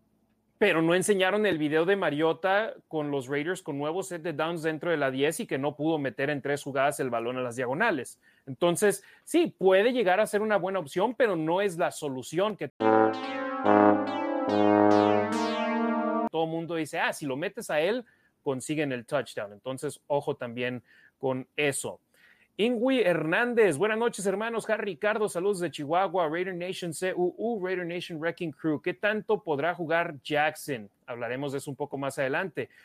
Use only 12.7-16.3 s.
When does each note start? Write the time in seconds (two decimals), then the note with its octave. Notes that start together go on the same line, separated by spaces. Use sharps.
12.80 A2 C4
13.13 C4
13.23 C#4
13.64 G#2 D4
14.07 E4
14.48 G#2 D#4
14.91 A3
15.32 A#3